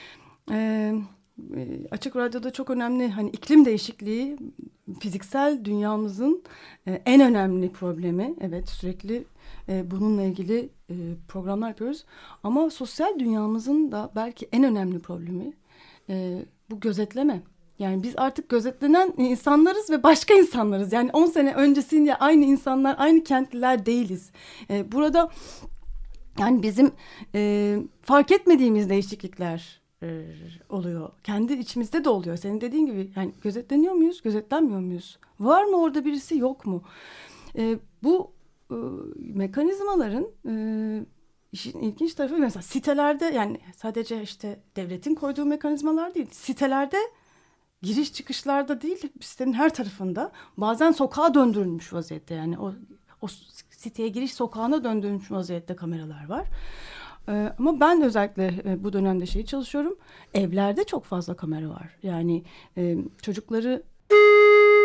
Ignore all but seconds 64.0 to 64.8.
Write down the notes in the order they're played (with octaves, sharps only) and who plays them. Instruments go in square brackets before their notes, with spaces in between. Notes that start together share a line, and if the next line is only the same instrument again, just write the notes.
[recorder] G#4